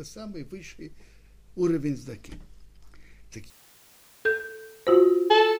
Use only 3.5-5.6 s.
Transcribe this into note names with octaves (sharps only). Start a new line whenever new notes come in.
A4 G6
F4 F#4 C5
A4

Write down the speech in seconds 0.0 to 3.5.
самый высший уровень сдаки. Так